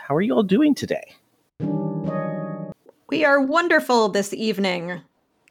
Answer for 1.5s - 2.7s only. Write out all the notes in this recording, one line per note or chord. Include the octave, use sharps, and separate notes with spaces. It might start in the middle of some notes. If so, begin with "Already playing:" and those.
D#3 E3 G3 C#4 D4
F#3 C#4 C#5 D#5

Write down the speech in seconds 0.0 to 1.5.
How are you all doing today?